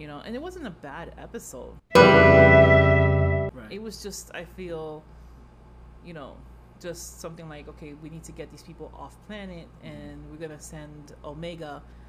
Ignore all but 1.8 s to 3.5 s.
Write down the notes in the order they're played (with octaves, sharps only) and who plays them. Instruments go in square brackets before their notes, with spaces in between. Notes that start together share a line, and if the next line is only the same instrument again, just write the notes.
[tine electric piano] F2 C#3 [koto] G3 [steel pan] B4 [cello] E5